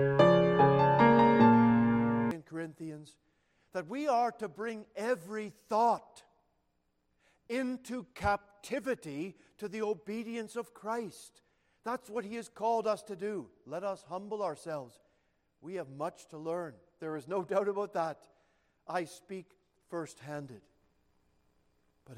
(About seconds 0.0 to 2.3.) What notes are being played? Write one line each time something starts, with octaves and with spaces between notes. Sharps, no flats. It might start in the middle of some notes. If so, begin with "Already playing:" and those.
Already playing: C#3 C#5
F3 D5
C#3 G#5
A5
A#3 A#5
A#5
A#2 A5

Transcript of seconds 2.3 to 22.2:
in Corinthians? That we are to bring every thought into captivity to the obedience of Christ. That's what he has called us to do. Let us humble ourselves We have much to learn. There is no doubt about that. I speak first handed. But